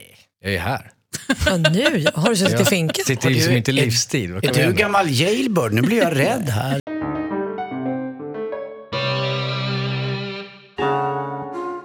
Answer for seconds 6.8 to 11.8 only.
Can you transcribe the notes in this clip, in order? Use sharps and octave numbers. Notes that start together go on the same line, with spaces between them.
D#4
D2
D#4
G3
A3
F#5
C3
C4
D3
A3
C#5
C2 G3 B4 C#5
C#3 A3 C#4 D4 G#4 F#5 A5 A#5
F4